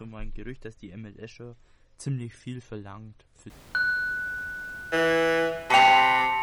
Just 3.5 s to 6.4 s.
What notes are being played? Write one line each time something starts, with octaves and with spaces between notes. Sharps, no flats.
F#6
E3
C3 B4 G5 A5 C#7 F7